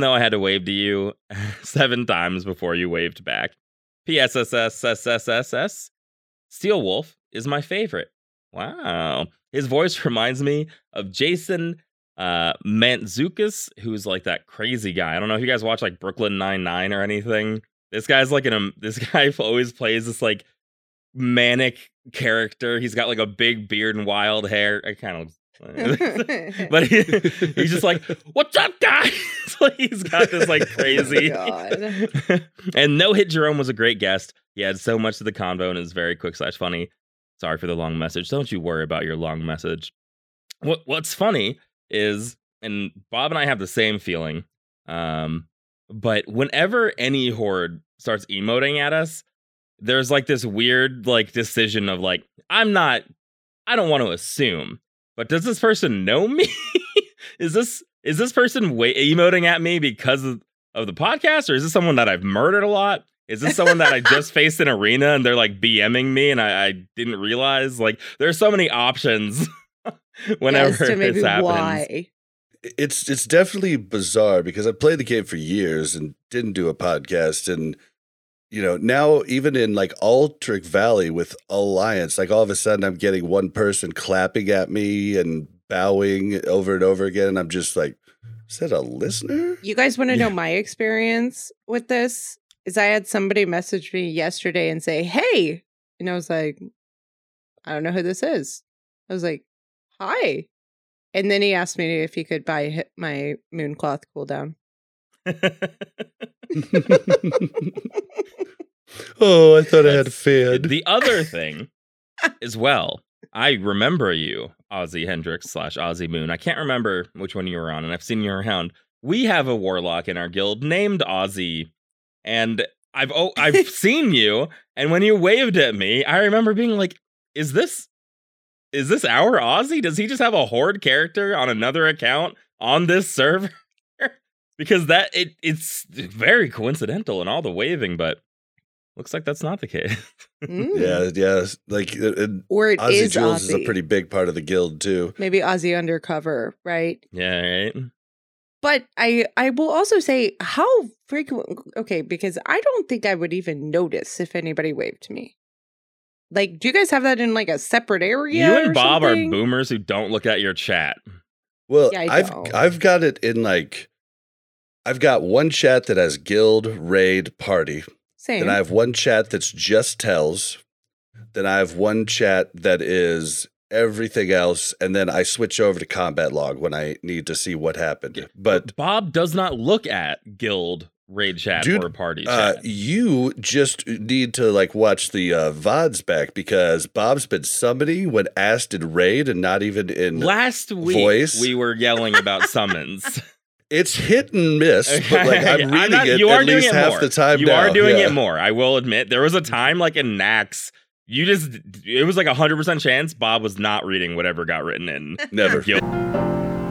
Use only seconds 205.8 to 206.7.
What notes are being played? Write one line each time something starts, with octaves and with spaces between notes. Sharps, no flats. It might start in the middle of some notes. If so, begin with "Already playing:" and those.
Already playing: C2 A#2 F3
F4
D2 C3 F3 D4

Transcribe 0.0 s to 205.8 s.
though I had to wave to you seven times before you waved back. P.S.S.S.S.S.S. Steel Wolf is my favorite. Wow. His voice reminds me of Jason uh Mantzoukas, who's like that crazy guy. I don't know if you guys watch like Brooklyn Nine Nine or anything. This guy's like an um, this guy always plays this like manic character. He's got like a big beard and wild hair. I kind of but he, he's just like, "What's up, guys?" like he's got this like crazy. God. and No Hit Jerome was a great guest. He had so much to the convo and is very quick slash funny. Sorry for the long message. Don't you worry about your long message. What What's funny is, and Bob and I have the same feeling. Um, but whenever any horde starts emoting at us, there's like this weird like decision of like, I'm not, I don't want to assume, but does this person know me? is this is this person wa- emoting at me because of, of the podcast, or is this someone that I've murdered a lot? Is this someone that I just faced in arena and they're like BMing me and I, I didn't realize? Like, there's so many options whenever As to maybe this happens. why. it's it's definitely bizarre because I played the game for years and didn't do a podcast and you know now even in like Alterac Valley with Alliance like all of a sudden I'm getting one person clapping at me and bowing over and over again and I'm just like is that a listener? You guys want to Yeah. know my experience with this? Is I had somebody message me yesterday and say, "Hey," and I was like, "I don't know who this is." I was like, "Hi," and then he asked me if he could buy my Mooncloth cooldown. oh, I thought I had That's- fed. the other thing as well, I remember you, Ozzy Hendrix slash Ozzy Moon. I can't remember which one you were on, and I've seen you around. We have a warlock in our guild named Ozzy, and I've oh I've seen you, and when you waved at me, I remember being like, "Is this is this our Ozzy? Does he just have a horde character on another account on this server?" Because that it it's very coincidental and all the waving, but looks like that's not the case. Mm. yeah, yeah, like and or it Ozzy is Jules is a pretty big part of the guild too. Maybe Ozzy undercover, right? yeah, right. But I I will also say how frequent okay, because I don't think I would even notice if anybody waved to me. Like, do you guys have that in like a separate area? you and or Bob something? are boomers who don't look at your chat. Well, Yeah, I I've don't. I've got it in like I've got one chat that has guild, raid, party. Same. Then I have one chat that's just tells. Then I have one chat that is everything else, and then I switch over to combat log when I need to see what happened. But Bob does not look at guild raid chat Dude, or party uh, chat. you just need to like watch the uh, vods back because Bob's been summoning when asked in raid and not even in. Last week voice. we were yelling about summons. it's hit and miss, but like I'm reading not- it you are at doing least it half more. the time. You now. are doing Yeah. it more. I will admit. There was a time like in Nax, you just it was like a hundred percent chance Bob was not reading whatever got written in Never, guild